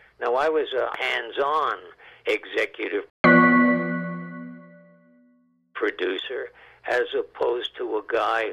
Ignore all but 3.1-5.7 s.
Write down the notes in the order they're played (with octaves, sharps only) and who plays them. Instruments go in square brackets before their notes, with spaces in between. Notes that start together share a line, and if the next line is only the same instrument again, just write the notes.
[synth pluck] F3 B3 D5 C#6 F#6 B6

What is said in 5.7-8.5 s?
producer as opposed to a guy